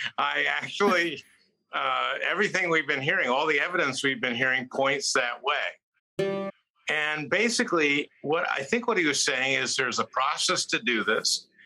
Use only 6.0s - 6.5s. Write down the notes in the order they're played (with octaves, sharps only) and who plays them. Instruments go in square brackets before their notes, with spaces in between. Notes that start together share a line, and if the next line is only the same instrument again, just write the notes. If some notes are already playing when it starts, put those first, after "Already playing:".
[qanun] G3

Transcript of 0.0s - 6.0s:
I actually, uh, everything we've been hearing, all the evidence we've been hearing points that way.